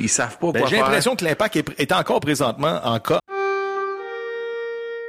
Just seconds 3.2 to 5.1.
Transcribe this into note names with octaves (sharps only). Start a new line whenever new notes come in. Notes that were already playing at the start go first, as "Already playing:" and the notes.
G4
A#4